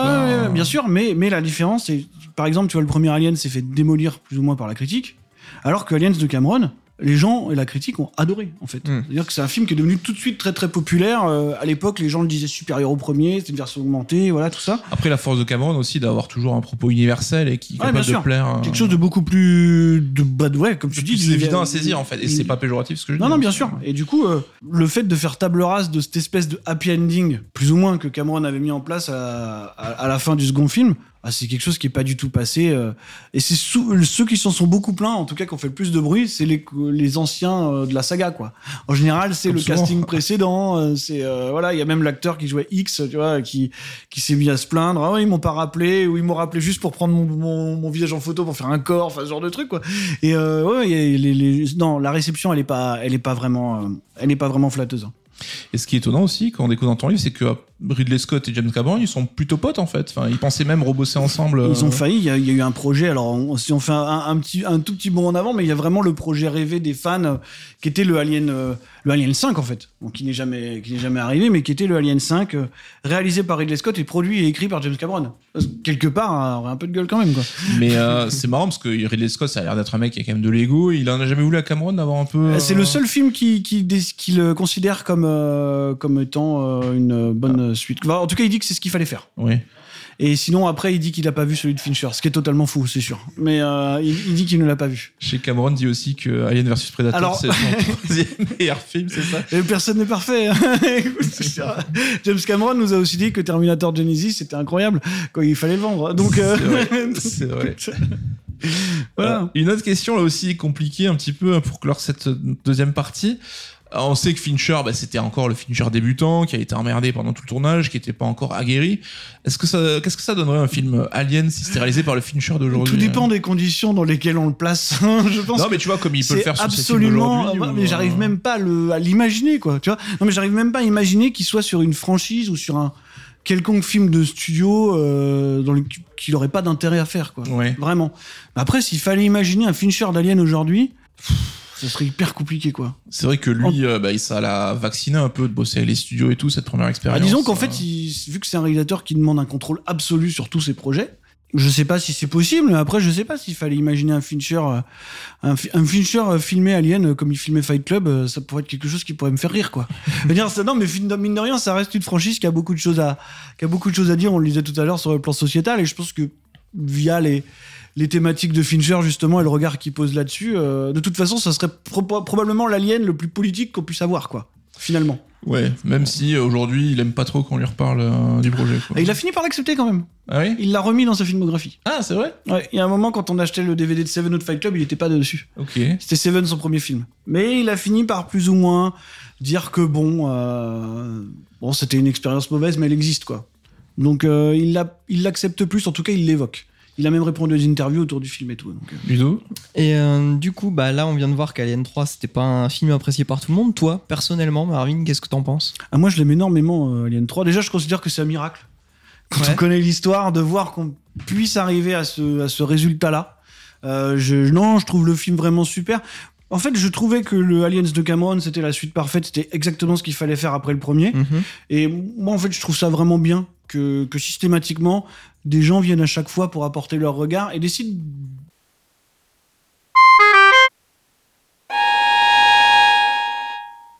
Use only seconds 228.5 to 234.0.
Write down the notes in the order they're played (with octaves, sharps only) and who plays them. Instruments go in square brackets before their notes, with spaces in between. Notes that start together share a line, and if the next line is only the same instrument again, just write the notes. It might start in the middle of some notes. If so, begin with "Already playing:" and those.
[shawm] C6
G#4
G4
C5
[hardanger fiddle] G#5 A#5